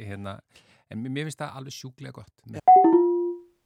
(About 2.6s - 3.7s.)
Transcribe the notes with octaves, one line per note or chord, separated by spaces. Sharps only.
F#5
G4
E4
F4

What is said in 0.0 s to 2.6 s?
hérna, en mér finnst það alveg sjúklega gott með